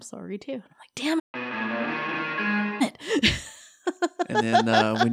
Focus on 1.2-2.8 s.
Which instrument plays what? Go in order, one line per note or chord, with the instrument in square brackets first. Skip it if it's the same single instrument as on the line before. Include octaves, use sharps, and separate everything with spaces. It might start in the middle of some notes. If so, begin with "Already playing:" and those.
[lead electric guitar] B2
A2
A#2
D3
D#3
E3
D#3
G#3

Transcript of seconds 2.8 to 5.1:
it. And then uh, when